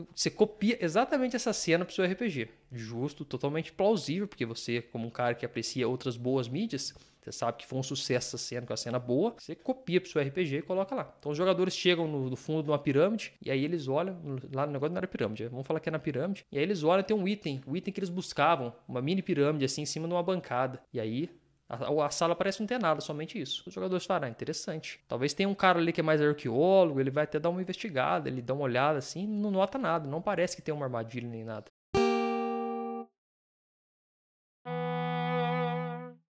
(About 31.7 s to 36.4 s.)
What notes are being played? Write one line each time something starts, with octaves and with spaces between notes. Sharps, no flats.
A#3 G4
E3 B3